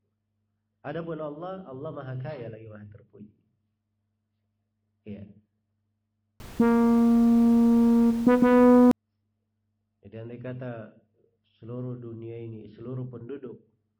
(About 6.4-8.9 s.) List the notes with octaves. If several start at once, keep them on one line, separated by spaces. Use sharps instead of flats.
A#3
B3
B3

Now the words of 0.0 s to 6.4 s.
Adapun Allah, Allah maha kaya lagi maha terpuji. Iya.